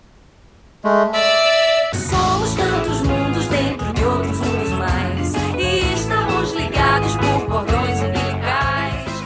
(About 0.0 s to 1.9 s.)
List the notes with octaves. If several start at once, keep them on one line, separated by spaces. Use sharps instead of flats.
G#3 A3
D5 E5 E6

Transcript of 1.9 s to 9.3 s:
Somos tantos mundos dentro de outros mundos mais. E estamos ligados por cordões umbilicais.